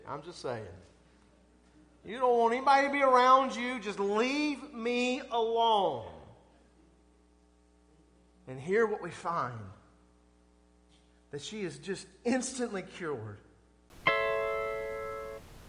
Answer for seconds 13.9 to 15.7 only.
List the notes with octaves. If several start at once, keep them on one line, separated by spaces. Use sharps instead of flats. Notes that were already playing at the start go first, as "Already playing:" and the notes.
A4 C#5 E5 C6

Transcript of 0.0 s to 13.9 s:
I'm just saying. You don't want anybody to be around you. Just leave me alone. And here, what we find that she is just instantly cured.